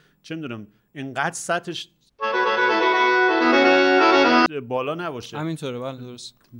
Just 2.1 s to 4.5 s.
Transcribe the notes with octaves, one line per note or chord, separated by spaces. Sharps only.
A4 C#5
F#4 B4
A4 C#5
F#4 B4
E4 A4
F#4 B4
F#4 B4
E4 A4
B3 E4
C#4 F#4
C#4 F#4
E4 A4
C#4 F#4
B3 E4